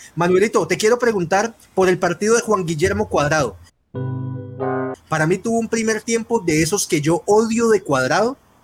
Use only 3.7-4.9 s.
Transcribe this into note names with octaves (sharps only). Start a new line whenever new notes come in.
G#2 C3 B4
C3 G#4 D#5 F#5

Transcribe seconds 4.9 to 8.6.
Para mí tuvo un primer tiempo de esos que yo odio de Cuadrado